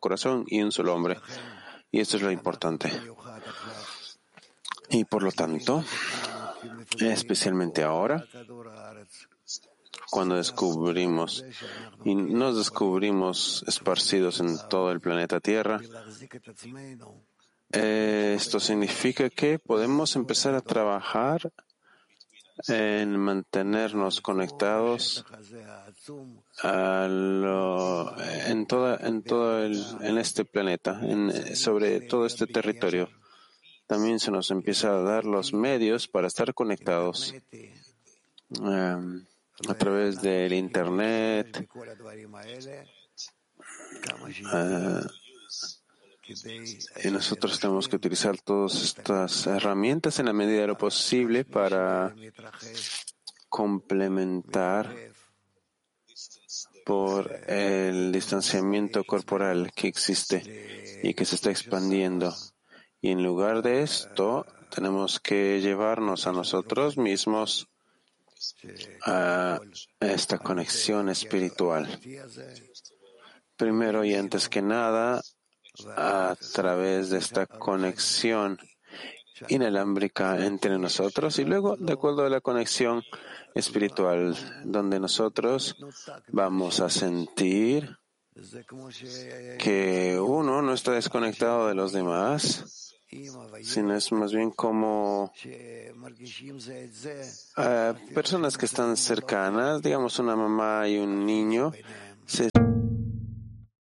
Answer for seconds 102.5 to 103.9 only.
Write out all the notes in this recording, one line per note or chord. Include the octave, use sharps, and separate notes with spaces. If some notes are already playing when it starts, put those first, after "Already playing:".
F1 A2 A#3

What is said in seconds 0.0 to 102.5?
corazón y un solo hombre. Y esto es lo importante. Y por lo tanto, especialmente ahora, cuando descubrimos y nos descubrimos esparcidos en todo el planeta Tierra, eh, esto significa que podemos empezar a trabajar en mantenernos conectados a lo, en toda, en todo el, en este planeta, en, sobre todo este territorio. También se nos empieza a dar los medios para estar conectados. Em, a través del Internet, ah, y nosotros tenemos que utilizar todas estas herramientas en la medida de lo posible para complementar por el distanciamiento corporal que existe y que se está expandiendo. Y en lugar de esto, tenemos que llevarnos a nosotros mismos a esta conexión espiritual. Primero y antes que nada, a través de esta conexión inalámbrica entre nosotros y luego de acuerdo a la conexión espiritual donde nosotros vamos a sentir que uno no está desconectado de los demás sino es más bien como eh, personas que están cercanas, digamos una mamá y un niño, se